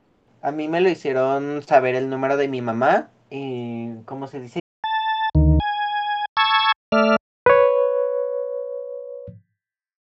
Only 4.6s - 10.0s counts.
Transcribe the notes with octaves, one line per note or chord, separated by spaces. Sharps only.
A5
D2 D#3
G#5
A5 C#6 E6 G#6
A3 D5 E5 F6
B4 C#5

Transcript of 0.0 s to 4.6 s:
A mí me lo hicieron saber el número de mi mamá, y, ¿cómo se dice?